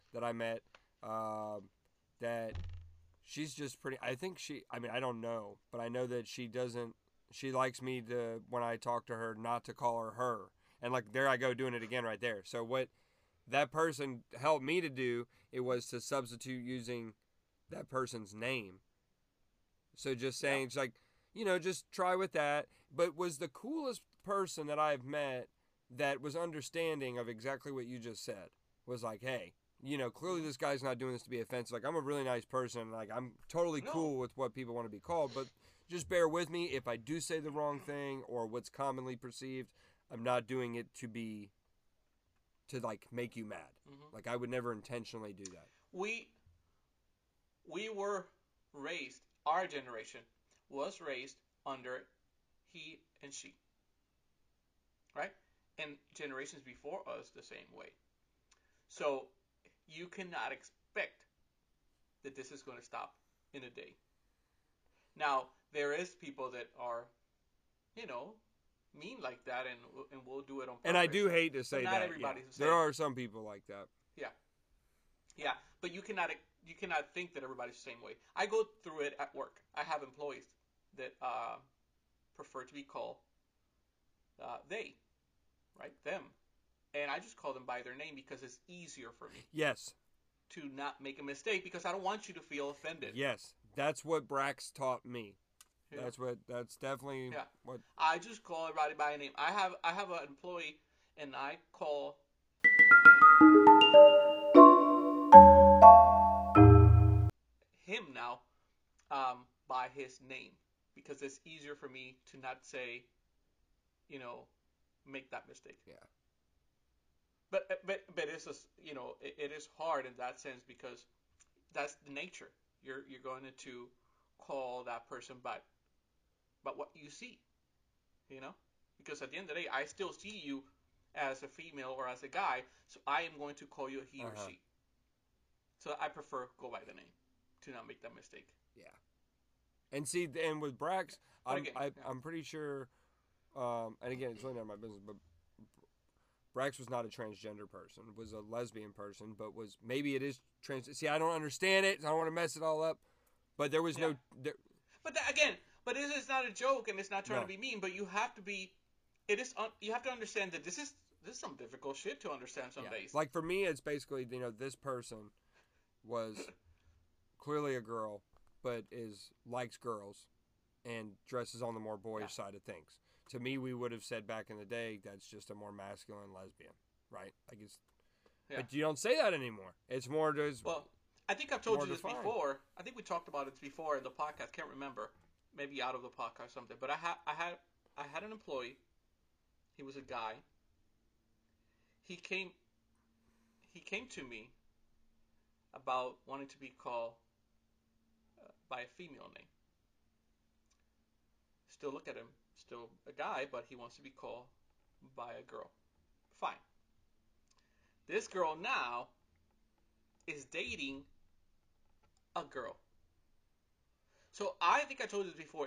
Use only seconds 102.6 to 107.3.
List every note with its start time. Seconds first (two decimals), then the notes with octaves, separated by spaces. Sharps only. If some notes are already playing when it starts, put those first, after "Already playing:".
102.64 B6
102.79 B6
102.91 F6
103.05 F6
103.22 D#6
103.41 D#4
103.54 G#4
103.67 A5
103.81 F7
103.94 D5
104.55 D4 F4 B4 E5 C6 C#6
105.32 D#2 G3 C#5 A5
105.82 E5 F5 A5 C#6
106.55 E2 A2 D#4 E6